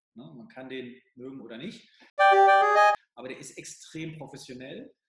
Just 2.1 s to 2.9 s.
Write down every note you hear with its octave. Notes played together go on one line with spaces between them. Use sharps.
D5 G5
G4
D5 G5
G#4
D#5 G#5